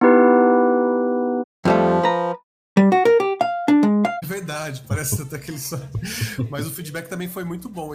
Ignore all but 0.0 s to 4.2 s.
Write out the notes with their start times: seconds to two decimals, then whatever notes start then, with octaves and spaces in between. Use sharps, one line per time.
0.01 B3 D#4 E4 G4 B4
1.65 F2 F3 G3 A3
2.03 B4 A#5
2.77 G3
2.92 F#4
3.05 A#4
3.20 G4
3.41 F5
3.68 D4
3.83 G#3
4.05 F5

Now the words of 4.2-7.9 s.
verdade, parece até que ele só. Mas o feedback também foi muito bom.